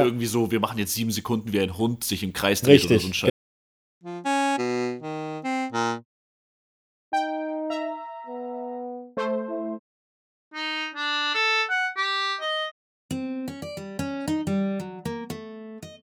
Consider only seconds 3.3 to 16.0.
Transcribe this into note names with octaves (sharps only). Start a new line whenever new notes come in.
F3
C#4
B2
D#3
C4
A#2
D#4 G5
E5 A#5
B3
A3 C5
E4
D#4
D4
A4
F#5
G4
D#5
C4
C#4
D5
G3
C#4
D#4
G3
F#3
A#3
A3
D#5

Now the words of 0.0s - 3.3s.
irgendwie so, wir machen jetzt sieben Sekunden, wie ein Hund sich im Kreis dreht Richtig, oder so ein Scheiß.